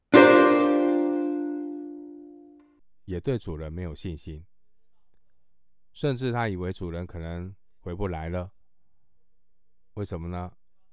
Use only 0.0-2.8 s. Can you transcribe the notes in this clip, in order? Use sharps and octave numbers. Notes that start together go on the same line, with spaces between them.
D4 F4 G4 A#4 C5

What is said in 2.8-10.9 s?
也对主人没有信心，甚至他以为主人可能回不来了。为什么呢？